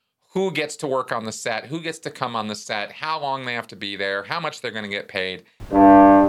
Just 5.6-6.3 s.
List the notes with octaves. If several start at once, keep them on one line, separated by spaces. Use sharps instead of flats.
G2